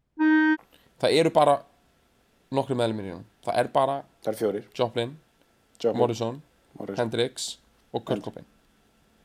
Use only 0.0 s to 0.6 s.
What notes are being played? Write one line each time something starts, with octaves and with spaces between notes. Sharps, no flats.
D#4